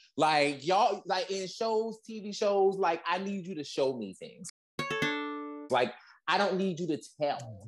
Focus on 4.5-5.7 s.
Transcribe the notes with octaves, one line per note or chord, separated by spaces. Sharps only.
C#5
A4
D4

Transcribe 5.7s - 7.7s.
Like I don't need you to tell.